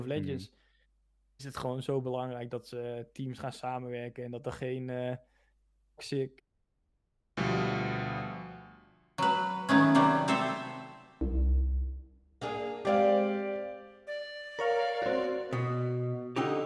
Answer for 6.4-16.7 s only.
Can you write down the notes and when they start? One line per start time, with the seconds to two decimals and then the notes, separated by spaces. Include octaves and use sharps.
7.37 D2 B2 F3 G3
9.18 F#3 B4
9.69 D#3 A3 B3 C#4
9.95 C3 F#3 G3 G4
10.28 C4 A4 C5 E5
11.21 C2
12.41 A#3 D4 G#4
12.85 G#3 C4 G4 D5 F5
14.07 D5
14.59 A#4 C#5 F5
15.02 C4 F#4
15.53 B2
16.36 D3 D#4 G4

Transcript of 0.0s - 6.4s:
of mhm. Legends is het gewoon zo belangrijk dat ze teams gaan samenwerken en dat er geen uh, toxic